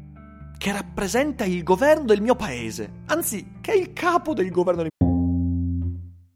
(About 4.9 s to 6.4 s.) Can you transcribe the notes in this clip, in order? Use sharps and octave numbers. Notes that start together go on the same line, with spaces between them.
F2